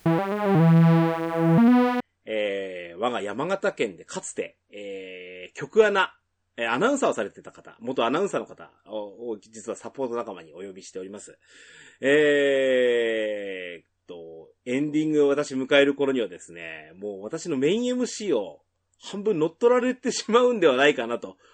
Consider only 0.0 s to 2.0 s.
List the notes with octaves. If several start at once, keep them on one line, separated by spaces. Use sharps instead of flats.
E3
G3
G#3
G3
D#3
E3
A#3
B3